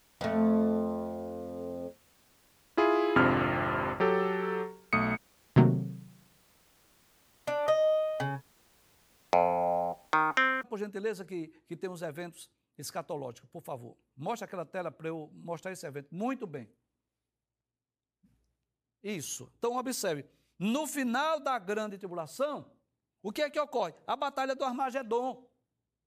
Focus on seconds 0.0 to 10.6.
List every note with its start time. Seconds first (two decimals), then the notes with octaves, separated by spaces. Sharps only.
0.21 F2 A3
2.77 E4 F4 G#4
3.16 G#1 F2 C3 D4 F4 F6
4.00 F#3 G4 A4
4.93 B1 A3 D#6 C#7
5.56 C3 D#3 F#3 A3 A#3
7.47 D4
7.68 D#5
8.20 C#3
9.33 F2
10.13 D#3
10.37 C4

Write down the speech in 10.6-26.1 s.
por gentileza, que, que tem os eventos escatológico, por favor. Mostra aquela tela para eu mostrar esse evento. Muito bem. Isso. Então, observe. No final da grande tribulação, o que é que ocorre? A batalha do Armagedon.